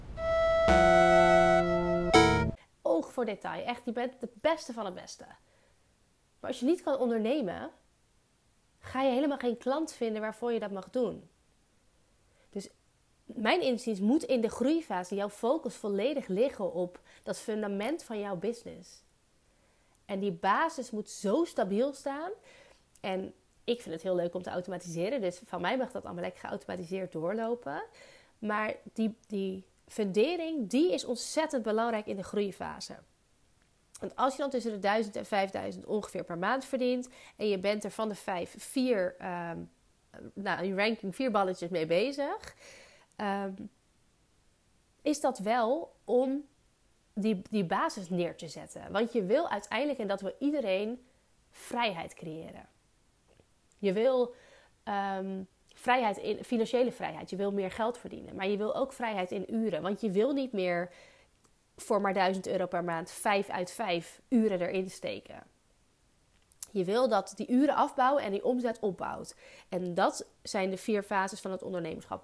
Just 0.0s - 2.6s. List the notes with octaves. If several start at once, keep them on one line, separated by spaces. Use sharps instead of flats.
E5
C2 F3 F#5
D#2 A2 E4 A4 A#4 F#5